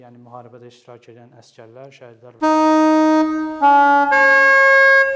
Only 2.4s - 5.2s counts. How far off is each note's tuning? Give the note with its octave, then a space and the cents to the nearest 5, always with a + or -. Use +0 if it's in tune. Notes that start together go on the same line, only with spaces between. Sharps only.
D#4 +5
C#4 +40
C#5 -35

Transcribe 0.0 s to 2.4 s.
yəni müharibədə iştirak edən əsgərlər, şəhidlər